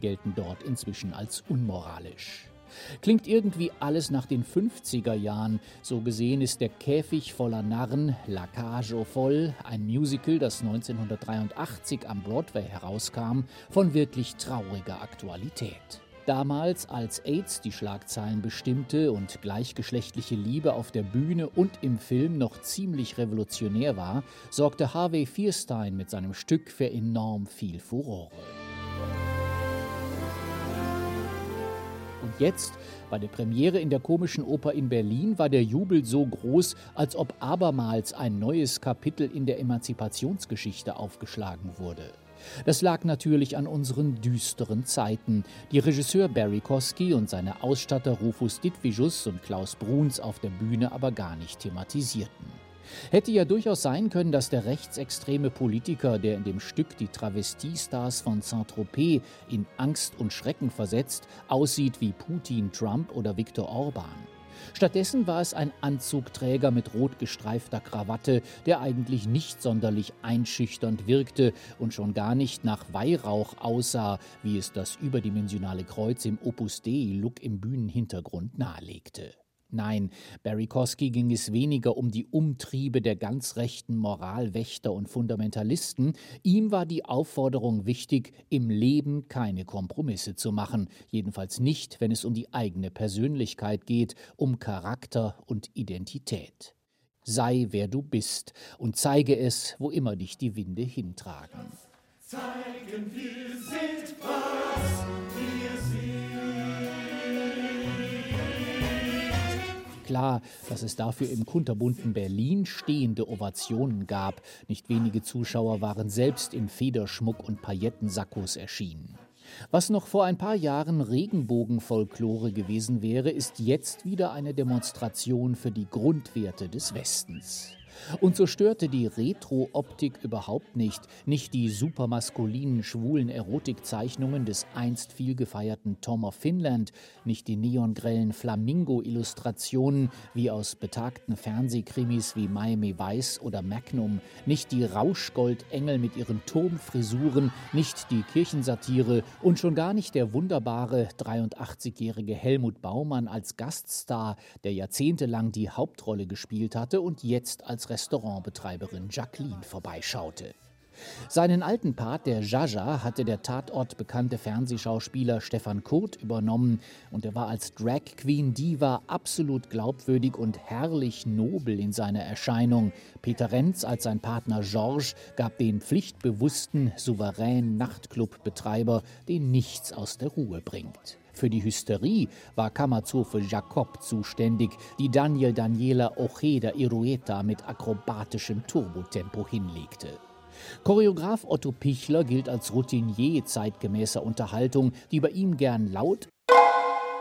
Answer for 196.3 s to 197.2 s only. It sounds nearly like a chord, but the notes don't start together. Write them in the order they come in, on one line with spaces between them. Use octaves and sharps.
B4 C6 F5 G#5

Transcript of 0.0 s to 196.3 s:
gelten dort inzwischen als unmoralisch. Klingt irgendwie alles nach den 50er Jahren. So gesehen ist der Käfig voller Narren, La Cage voll, ein Musical, das 1983 am Broadway herauskam, von wirklich trauriger Aktualität. Damals, als AIDS die Schlagzeilen bestimmte und gleichgeschlechtliche Liebe auf der Bühne und im Film noch ziemlich revolutionär war, sorgte Harvey Fierstein mit seinem Stück für enorm viel Furore. Und jetzt Bei der Premiere in der Komischen Oper in Berlin war der Jubel so groß, als ob abermals ein neues Kapitel in der Emanzipationsgeschichte aufgeschlagen wurde. Das lag natürlich an unseren düsteren Zeiten, die Regisseur Barry Kosky und seine Ausstatter Rufus Ditvigus und Klaus Bruns auf der Bühne aber gar nicht thematisierten. Hätte ja durchaus sein können, dass der rechtsextreme Politiker, der in dem Stück die Travestiestars von Saint-Tropez in Angst und Schrecken versetzt, aussieht wie Putin, Trump oder Viktor Orban. Stattdessen war es ein Anzugträger mit rot gestreifter Krawatte, der eigentlich nicht sonderlich einschüchternd wirkte und schon gar nicht nach Weihrauch aussah, wie es das überdimensionale Kreuz im Opus Dei-Look im Bühnenhintergrund nahelegte. Nein, Barry Kosky ging es weniger um die Umtriebe der ganz rechten Moralwächter und Fundamentalisten. Ihm war die Aufforderung wichtig, im Leben keine Kompromisse zu machen. Jedenfalls nicht, wenn es um die eigene Persönlichkeit geht, um Charakter und Identität. Sei wer du bist und zeige es, wo immer dich die Winde hintragen. Zeigen wir sind was wir Klar, dass es dafür im kunterbunten Berlin stehende Ovationen gab. Nicht wenige Zuschauer waren selbst in Federschmuck und Paillettensakkos erschienen. Was noch vor ein paar Jahren Regenbogenfolklore gewesen wäre, ist jetzt wieder eine Demonstration für die Grundwerte des Westens. Und so störte die Retro-Optik überhaupt nicht, nicht die supermaskulinen schwulen Erotikzeichnungen des einst viel gefeierten Tom of Finland, nicht die neongrellen Flamingo-Illustrationen wie aus betagten Fernsehkrimis wie Miami Vice oder Magnum, nicht die Rauschgoldengel mit ihren Turmfrisuren, nicht die Kirchensatire und schon gar nicht der wunderbare 83-jährige Helmut Baumann als Gaststar, der jahrzehntelang die Hauptrolle gespielt hatte und jetzt als Restaurantbetreiberin Jacqueline vorbeischaute. Seinen alten Part der Jaja hatte der tatortbekannte Fernsehschauspieler Stefan Kurt übernommen und er war als Drag Queen Diva absolut glaubwürdig und herrlich nobel in seiner Erscheinung. Peter Renz als sein Partner Georges gab den pflichtbewussten, souveränen Nachtclubbetreiber, den nichts aus der Ruhe bringt. Für die Hysterie war Kammerzofe Jacob zuständig, die Daniel Daniela Ojeda Irueta mit akrobatischem Turbotempo hinlegte. Choreograf Otto Pichler gilt als Routinier zeitgemäßer Unterhaltung, die bei ihm gern laut,